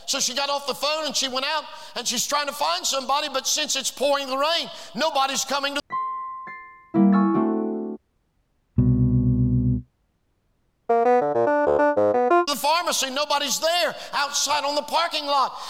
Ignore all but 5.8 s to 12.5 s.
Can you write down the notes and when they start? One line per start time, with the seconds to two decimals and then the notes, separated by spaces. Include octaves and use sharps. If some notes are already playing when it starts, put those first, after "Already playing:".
5.90 C6 B6
6.47 A6 C7
6.94 G3 A#3 E4
7.12 G#5 C#6 E6 F6 A6
7.34 A3 C4 D4 F#4
8.78 C2 B2
10.90 A#3
11.05 B3
11.21 D3
11.34 A#2
11.47 D4
11.67 D2
11.79 D4
11.97 G#2
12.14 B3
12.30 F4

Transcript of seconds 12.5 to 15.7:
the pharmacy. Nobody's there outside on the parking lot.